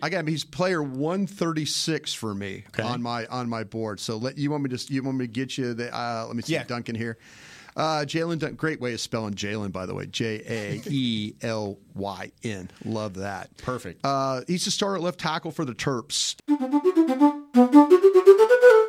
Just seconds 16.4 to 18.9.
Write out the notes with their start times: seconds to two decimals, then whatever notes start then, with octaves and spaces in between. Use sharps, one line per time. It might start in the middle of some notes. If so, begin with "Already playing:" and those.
16.48 D4
16.60 C4
16.72 D4
16.84 F#4
16.96 E4
17.07 C4
17.19 D4
17.55 B3
17.73 D4
17.90 F#4
18.02 G4
18.14 F#4
18.26 G4
18.38 A4
18.49 B4
18.61 B4
18.71 A4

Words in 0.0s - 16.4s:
I got him. He's player one thirty six for me Okay. on my on my board. So let you want me to you want me to get you the uh, let me see Yeah. Duncan here. Uh, Jaelyn great way of spelling Jaelyn, by the way. J A E L Y N. Love that. Perfect. Uh, he's the star at left tackle for the Terps.